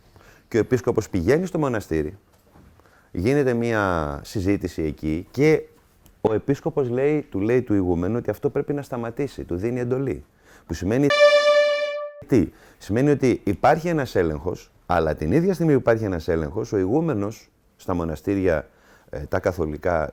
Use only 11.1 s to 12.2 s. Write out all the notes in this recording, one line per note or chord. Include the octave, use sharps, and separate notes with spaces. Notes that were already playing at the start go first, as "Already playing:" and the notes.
Already playing: D5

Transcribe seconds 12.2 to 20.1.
τι, σημαίνει ότι υπάρχει ένας έλεγχος αλλά την ίδια στιγμή που υπάρχει ένας έλεγχος, ο ηγούμενος στα μοναστήρια ε, τα καθολικά